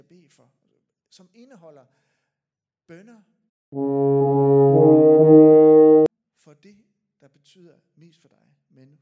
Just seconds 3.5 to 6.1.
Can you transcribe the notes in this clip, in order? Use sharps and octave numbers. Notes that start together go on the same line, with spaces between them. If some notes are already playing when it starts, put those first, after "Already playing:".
C#3
C#3
D#3
D#3